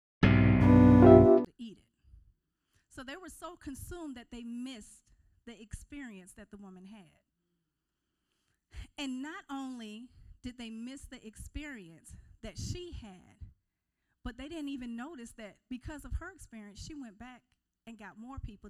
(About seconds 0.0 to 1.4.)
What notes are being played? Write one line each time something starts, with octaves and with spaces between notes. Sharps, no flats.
B1 G#2 C3
G2 B3 D4
F4 G4 E5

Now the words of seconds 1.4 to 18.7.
to eat it. So they were so consumed that they missed the experience that the woman had. And not only did they miss the experience that she had, but they didn't even notice that because of her experience, she went back and got more people